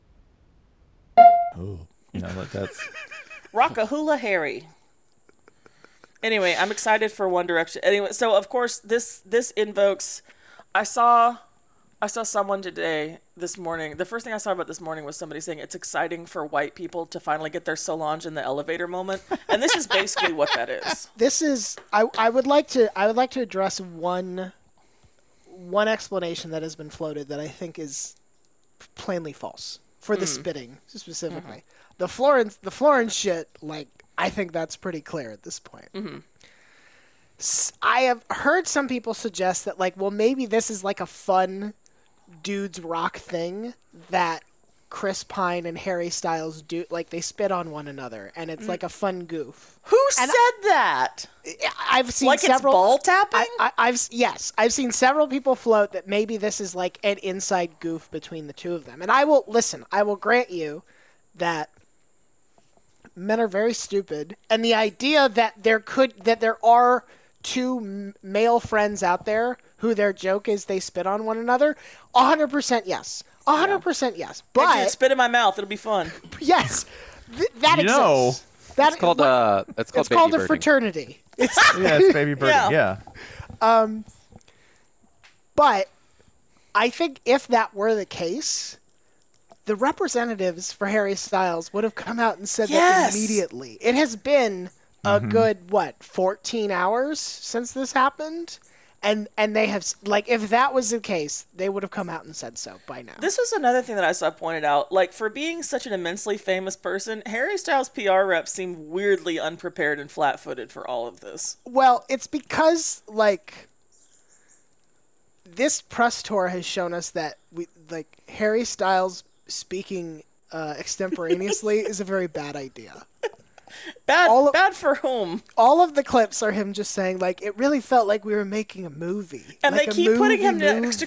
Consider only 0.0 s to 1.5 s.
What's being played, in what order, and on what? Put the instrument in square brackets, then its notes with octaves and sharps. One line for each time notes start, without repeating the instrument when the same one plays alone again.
[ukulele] F5